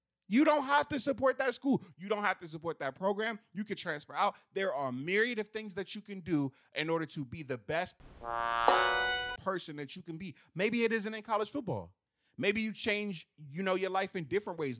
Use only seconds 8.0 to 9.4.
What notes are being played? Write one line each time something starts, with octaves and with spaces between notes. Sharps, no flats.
A#2
F#3 B4 F#5